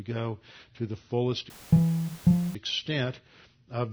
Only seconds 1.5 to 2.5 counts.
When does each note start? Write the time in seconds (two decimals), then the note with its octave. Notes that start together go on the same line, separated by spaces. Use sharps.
1.72 E3
2.27 F3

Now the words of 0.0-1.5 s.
go to the fullest